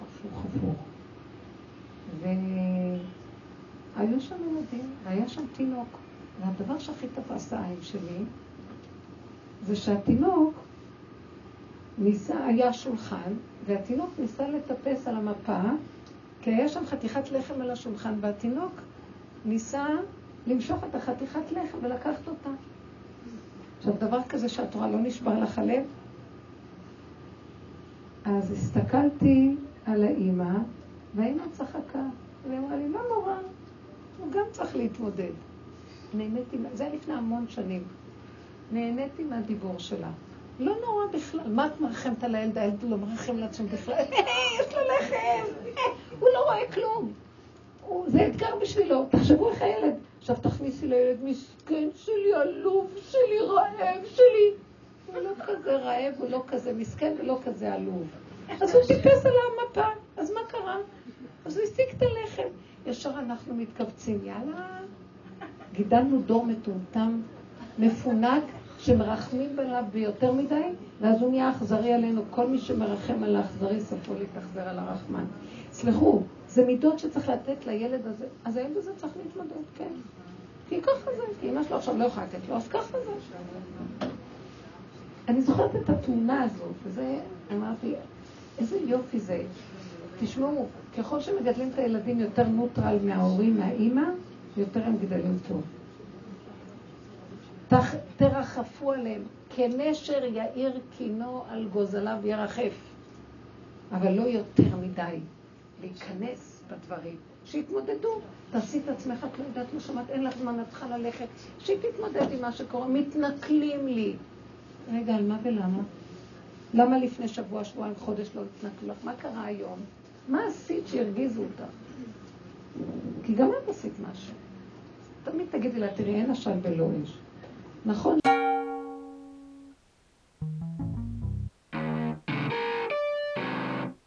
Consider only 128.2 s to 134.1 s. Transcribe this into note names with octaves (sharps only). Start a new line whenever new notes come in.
C#4 A#4 G5
D#3
E3
F#1 A2 E3 C#4
G#1 A#3
C2 G2
D#2
B1 D3
G#4 A#4
D5
C3 F#3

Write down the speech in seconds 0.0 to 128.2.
הפוך, הפוך. והיו שם ילדים, והיה שם תינוק. והדבר שהכי תפס העין שלי, זה שהתינוק ניסה, היה שולחן, והתינוק ניסה לטפס על המפה, כי היה שם חתיכת לחם על השולחן, והתינוק ניסה למשוך את החתיכת לחם ולקחת אותה. עכשיו, דבר כזה שהתורה לא נשבר לך הלב? אז הסתכלתי על האימא, והאימא צחקה. והיא אמרה לי, לא נורא, הוא גם צריך להתמודד. נהניתי, זה היה לפני המון שנים. נהניתי מהדיבור שלה. לא נורא בכלל. מה את מרחמת על הילד? הילד לא מרחם לעצמו בכלל. יש לו לחם! הוא לא רואה כלום. זה אתגר בשבילו. תחשבו איך הילד. עכשיו תכניסי לילד מסכן שלי, עלוב שלי, רעב שלי. הוא לא כזה רעב, הוא לא כזה מסכן ולא כזה עלוב. אז הוא טיפס על המפה, אז מה קרה? אז הוא השיג את הלחם. ישר אנחנו מתכווצים, יאללה. גידלנו דור מטומטם, מפונק, שמרחמים עליו ביותר מדי, ואז הוא נהיה אכזרי עלינו. כל מי שמרחם על האכזרי, סופו להתאכזר על הרחמן. סלחו, זה מידות שצריך לתת לילד הזה, אז הילד הזה צריך להתמודד, כן. כי ככה זה, כי אמא שלו עכשיו לא יכולה לתת לו, אז ככה זה. אני זוכרת את התמונה הזאת, וזה, אמרתי, איזה יופי זה. תשמעו, ככל שמגדלים את הילדים יותר נוטרל מההורים, מהאימא, יותר הם גדלים טוב. תרחפו עליהם, כנשר יאיר קינו על גוזליו ירחף. אבל לא יותר מדי להיכנס בדברים. שיתמודדו. תעשי את עצמך, את לא יודעת, לא שמעת, אין לך זמן, את צריכה ללכת. שהיא תתמודד עם מה שקורה. מתנכלים לי. רגע, על מה ולמה? למה לפני שבוע, שבועיים, חודש לא התנכלו לך? מה קרה היום? מה עשית שהרגיזו אותך? כי גם את עשית משהו. תמיד תגידי לה, תראי, אין עשן ולא אש. נכון